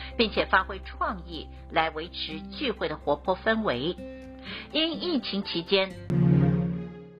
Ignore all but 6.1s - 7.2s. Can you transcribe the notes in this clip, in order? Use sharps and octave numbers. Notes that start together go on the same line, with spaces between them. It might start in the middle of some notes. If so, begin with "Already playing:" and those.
Already playing: D#2 C#3 F3
A#4
G#4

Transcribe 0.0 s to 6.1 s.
并且发挥创意来维持聚会的活泼氛围。因疫情期间，